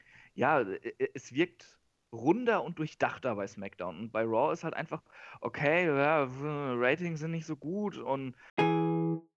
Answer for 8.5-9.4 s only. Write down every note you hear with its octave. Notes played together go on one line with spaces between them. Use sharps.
E3 G#4